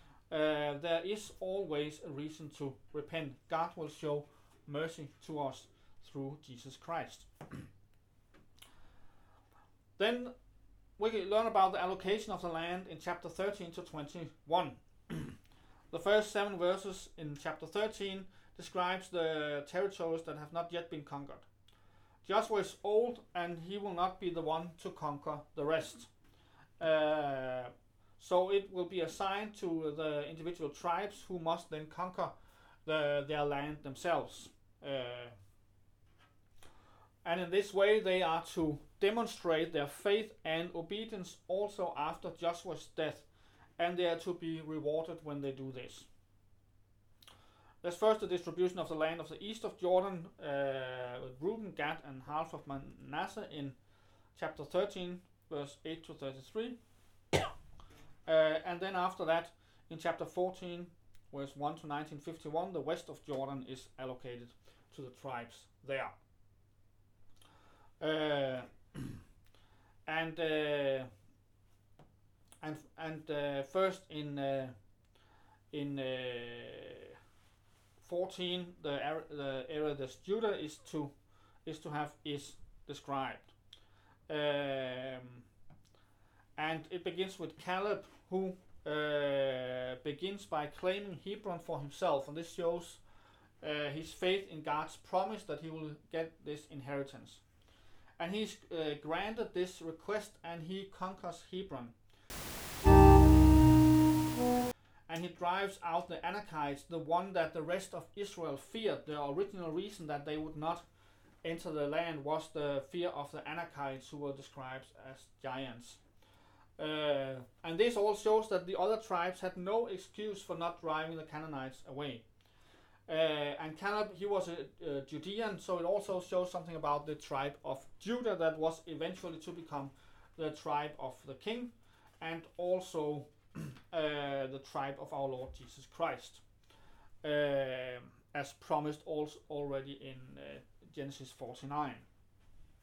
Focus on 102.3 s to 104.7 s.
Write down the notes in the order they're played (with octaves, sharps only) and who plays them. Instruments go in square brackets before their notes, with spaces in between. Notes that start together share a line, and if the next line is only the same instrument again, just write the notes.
[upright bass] C2 F#2 [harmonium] D#4 G4 A5
[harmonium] D#4
[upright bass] B2
[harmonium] B3